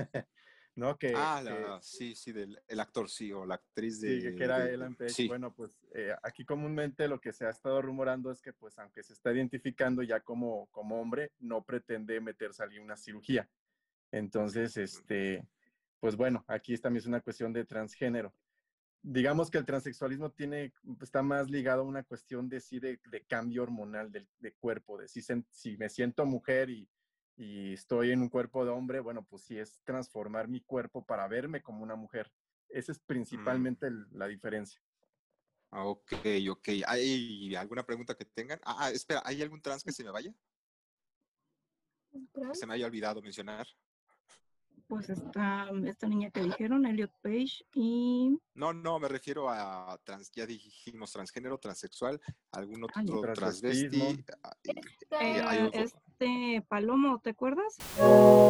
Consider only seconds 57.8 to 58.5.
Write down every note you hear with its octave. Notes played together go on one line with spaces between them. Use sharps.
B2 G#3 C#5